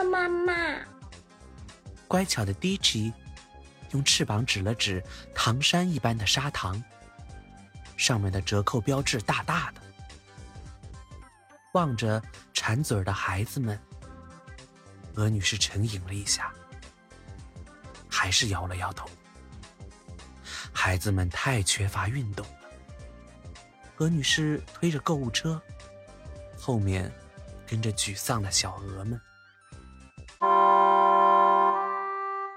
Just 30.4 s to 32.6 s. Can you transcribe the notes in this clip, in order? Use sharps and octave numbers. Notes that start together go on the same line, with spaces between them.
G3 F4
G4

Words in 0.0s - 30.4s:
妈妈，乖巧的迪奇用翅膀指了指糖山一般的砂糖，上面的折扣标志大大的。望着馋嘴儿的孩子们，鹅女士沉吟了一下。是摇了摇头。孩子们太缺乏运动了。何女士推着购物车，后面跟着沮丧的小鹅们。